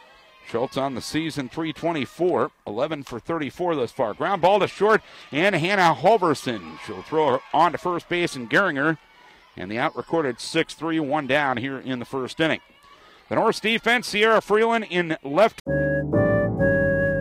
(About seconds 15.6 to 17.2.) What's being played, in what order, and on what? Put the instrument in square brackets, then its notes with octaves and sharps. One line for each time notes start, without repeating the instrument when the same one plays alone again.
[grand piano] D2 D3 G3 C4 D#4 [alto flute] C#5
[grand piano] A#1 A2 E3 G3 C4 [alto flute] D5
[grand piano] G#1 F#2 D#3 G3 [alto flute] C#5